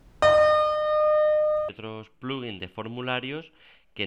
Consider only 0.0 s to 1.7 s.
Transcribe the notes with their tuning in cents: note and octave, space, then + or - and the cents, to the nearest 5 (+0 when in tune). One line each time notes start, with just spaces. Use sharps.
D#5 -40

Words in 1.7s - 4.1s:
otros plugins de formularios que